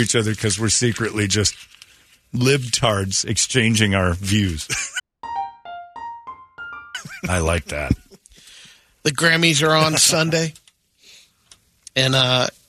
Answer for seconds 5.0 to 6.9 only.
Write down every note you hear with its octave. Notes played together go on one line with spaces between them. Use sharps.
A#5
G5
F5
A#5
C6
F6
D6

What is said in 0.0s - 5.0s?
each other because we're secretly just libtards exchanging our views.